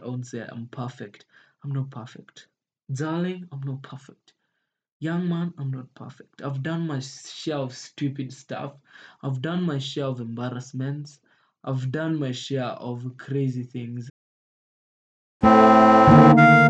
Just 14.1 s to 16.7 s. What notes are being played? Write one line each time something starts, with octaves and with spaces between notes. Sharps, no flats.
A2 A3 C4
D3 D#3 A#3
F5